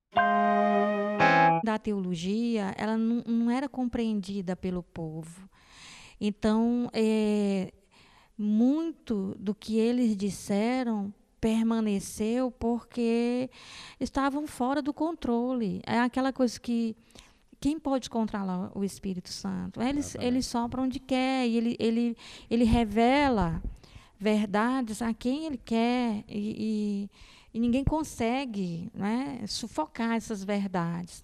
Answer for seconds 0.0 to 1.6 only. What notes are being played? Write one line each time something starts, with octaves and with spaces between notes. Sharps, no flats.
G#3 D#5 F5 C6 G6
E3 C4 C#4 G#5